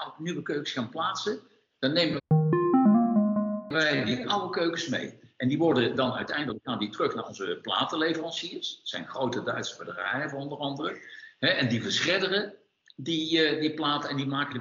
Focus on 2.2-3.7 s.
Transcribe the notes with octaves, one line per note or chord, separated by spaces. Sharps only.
D#3
F4
C4
G#3
A#3
G#3
G#3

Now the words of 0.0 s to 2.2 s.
nieuwe keukens gaan plaatsen, dan nemen